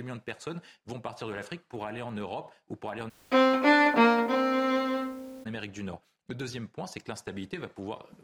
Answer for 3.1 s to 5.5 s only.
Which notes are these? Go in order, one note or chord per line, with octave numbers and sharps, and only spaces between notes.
C4
D4
A#3
C4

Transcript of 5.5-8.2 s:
Amérique du Nord. Le deuxième point, c'est que l'instabilité va pouvoir,